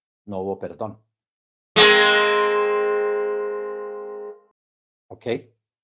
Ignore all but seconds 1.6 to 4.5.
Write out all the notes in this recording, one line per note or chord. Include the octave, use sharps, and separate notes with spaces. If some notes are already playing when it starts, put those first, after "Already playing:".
G#3 A#3 C4